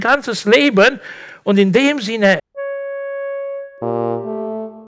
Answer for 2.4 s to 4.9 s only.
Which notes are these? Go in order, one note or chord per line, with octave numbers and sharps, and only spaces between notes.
C#5
A#2 G4
A3